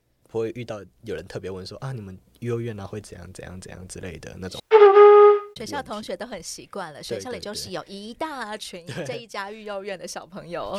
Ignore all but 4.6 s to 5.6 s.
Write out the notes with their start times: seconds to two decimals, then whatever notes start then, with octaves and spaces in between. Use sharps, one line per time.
4.72 A4
4.79 G#4
4.86 G4
4.93 G#4